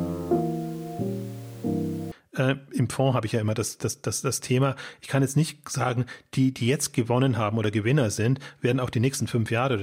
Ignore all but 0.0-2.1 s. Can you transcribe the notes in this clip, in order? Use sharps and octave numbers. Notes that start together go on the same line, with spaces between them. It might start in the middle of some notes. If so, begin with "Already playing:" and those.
Already playing: F2 E3 C4
E3 A#3 F4
A#2 G3 C#4 G4
G2 E3 A#3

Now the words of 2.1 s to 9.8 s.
äh, im Fonds habe ich ja immer das, das, das, das Thema, ich kann jetzt nicht sagen, die, die jetzt gewonnen haben oder Gewinner sind, werden auch die nächsten fünf Jahre oder